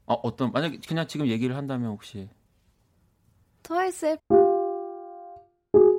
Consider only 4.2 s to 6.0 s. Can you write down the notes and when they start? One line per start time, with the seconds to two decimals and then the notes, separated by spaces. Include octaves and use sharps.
4.30 F4 G4
5.74 F#4 G#4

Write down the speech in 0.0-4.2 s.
어 어떤 만약 그냥 지금 얘기를 한다면 혹시 트와이스의